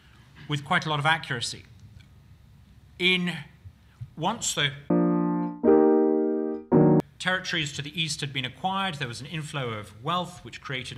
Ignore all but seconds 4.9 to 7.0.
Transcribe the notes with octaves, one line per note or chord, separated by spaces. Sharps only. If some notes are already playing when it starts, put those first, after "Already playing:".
Already playing: F3 A#3 D4
A#3 D#4 G4 A#4
D#3 F#3 A#3 D4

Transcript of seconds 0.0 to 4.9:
with quite a lot of accuracy. In once the